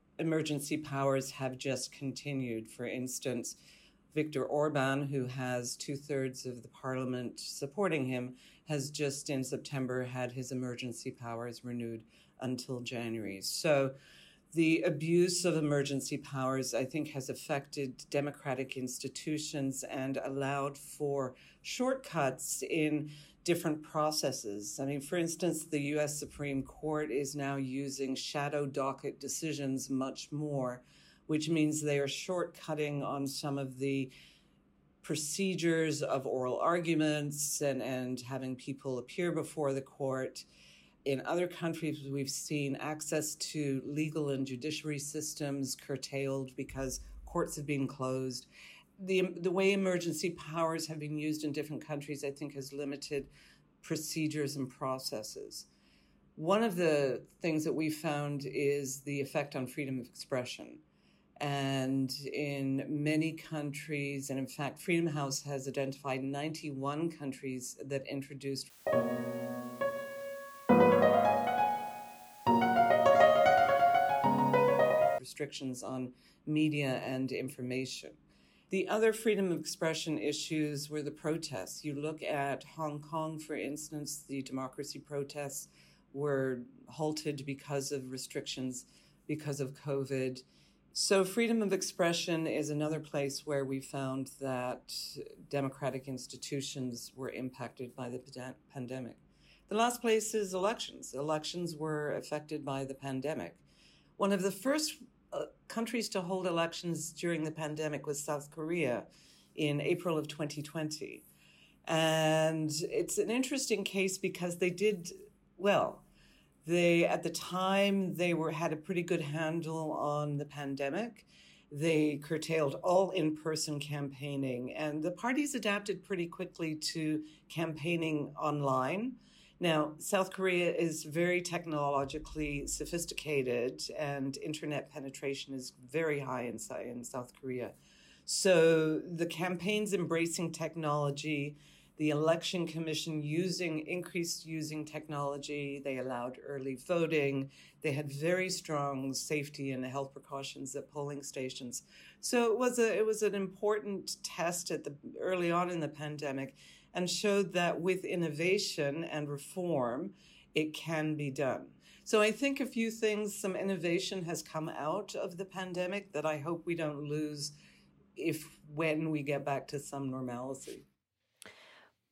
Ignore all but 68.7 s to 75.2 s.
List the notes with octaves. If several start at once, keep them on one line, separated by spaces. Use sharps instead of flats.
D#5
B2 A#3 C#5
C#5
G#2 F3 A#3 B4
B4
C#5
D#5
F5
G#5
F#5
G#5
A#2 F#3 A#3 A#5
F#5
F5
D#5
C#5
F5
D#5
F5
F#5
F5
C#5
F5
F#5
G#5
C#3 G#3 B3 A#5
A#5
B4
C#5
D#5
D#5
F5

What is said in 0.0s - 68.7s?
emergency powers have just continued. For instance, Viktor Orban, who has two thirds of the parliament supporting him, has just in September had his emergency powers renewed until January. So the abuse of emergency powers, I think, has affected democratic institutions and allowed for shortcuts in different processes. I mean, for instance, the US Supreme Court is now using shadow docket decisions much more which means they are shortcutting on some of the procedures of oral arguments and, and having people appear before the court. In other countries, we've seen access to legal and judiciary systems curtailed because courts have been closed. The, the way emergency powers have been used in different countries, I think, has limited procedures and processes. One of the things that we found is the effect on freedom of expression. And in many countries, and in fact, Freedom House has identified 91 countries that introduced